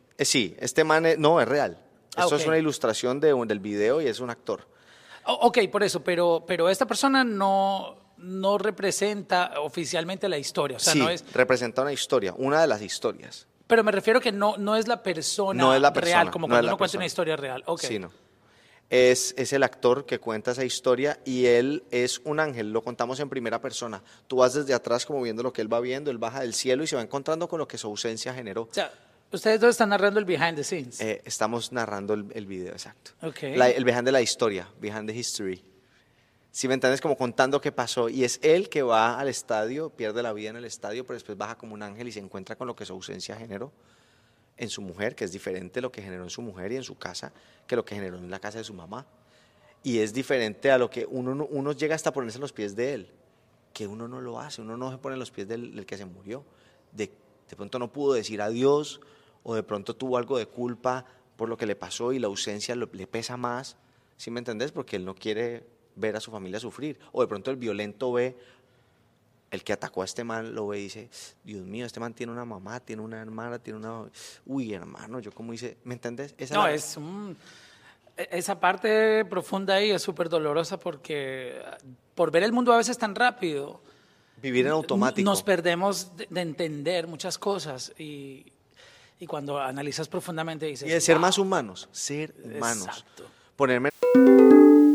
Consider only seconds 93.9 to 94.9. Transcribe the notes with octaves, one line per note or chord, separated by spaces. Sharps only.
B4
C4
G4
A4
D4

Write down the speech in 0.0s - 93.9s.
Eh, sí, este man es- no es real. Ah, Esto ok. es una ilustración de del video y es un actor. O- ok, por eso, pero, pero esta persona no, no representa oficialmente la historia. O sea, sí, no es. representa una historia, una de las historias. Pero me refiero que no, no es la persona, No es la persona, real, como no cuando uno cuenta una historia real. Ok. Sí, no. Es, es el actor que cuenta esa historia y él es un ángel, lo contamos en primera persona. Tú vas desde atrás como viendo lo que él va viendo, él baja del cielo y se va encontrando con lo que su ausencia generó. O sea, ustedes dos están narrando el behind the scenes. Eh, estamos narrando el, el video, exacto. Ok. La- el behind de la historia, behind the history. Si me entiendes, como contando qué pasó. Y es él que va al estadio, pierde la vida en el estadio, pero después baja como un ángel y se encuentra con lo que su ausencia generó en su mujer, que es diferente lo que generó en su mujer y en su casa que lo que generó en la casa de su mamá. Y es diferente a lo que uno, no- uno llega hasta ponerse en los pies de él, que uno no lo hace, uno no se pone en los pies del, que se murió. De, de pronto no pudo decir adiós o de pronto tuvo algo de culpa por lo que le pasó y la ausencia le pesa más, ¿sí me entendés? Porque él no quiere ver a su familia sufrir. O de pronto el violento ve, el que atacó a este man lo ve y dice, Dios mío, este man tiene una mamá, tiene una hermana, tiene una... Uy, hermano, yo como hice, ¿me entendés? Esa no, la- es un- e- esa parte profunda ahí es súper dolorosa porque por ver el mundo a veces tan rápido, Vivir en automático. nos perdemos de, de entender muchas cosas y, y cuando analizas profundamente dices... Y de ser "Wow". más humanos, ser humanos. Exacto. Ponerme